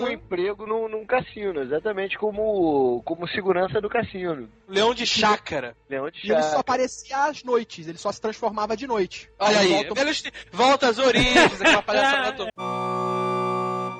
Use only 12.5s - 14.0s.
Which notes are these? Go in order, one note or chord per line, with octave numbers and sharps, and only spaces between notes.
B2 F#3 D6